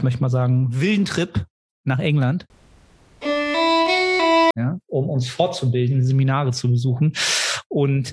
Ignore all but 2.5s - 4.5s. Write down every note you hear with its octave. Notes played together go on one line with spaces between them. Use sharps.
D4
E4
F#4
E4